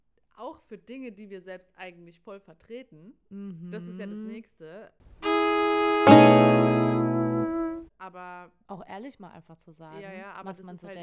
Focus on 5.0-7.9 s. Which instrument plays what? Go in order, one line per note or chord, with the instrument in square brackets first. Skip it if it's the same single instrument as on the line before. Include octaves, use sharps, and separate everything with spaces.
[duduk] E4 [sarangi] G#4
[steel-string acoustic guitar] B2 A3 G#5 [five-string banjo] C#4 D#4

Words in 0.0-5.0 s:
auch für Dinge, die wir selbst eigentlich voll vertreten. Das ist ja das Mhm. Nächste.